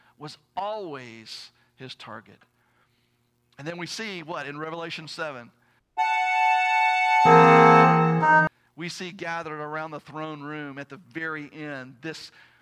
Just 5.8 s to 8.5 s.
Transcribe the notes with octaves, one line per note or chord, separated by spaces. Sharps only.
F#5 A5
E3 A#3 C4 G#4
D#4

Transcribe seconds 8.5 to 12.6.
We see gathered around the throne room at the very end this,